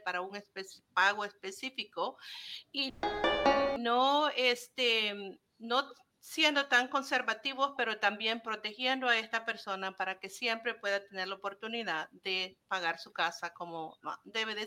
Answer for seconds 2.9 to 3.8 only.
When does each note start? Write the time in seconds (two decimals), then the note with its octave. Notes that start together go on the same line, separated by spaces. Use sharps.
3.03 G#4
3.24 D5
3.46 C#4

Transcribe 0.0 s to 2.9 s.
para un pago específico y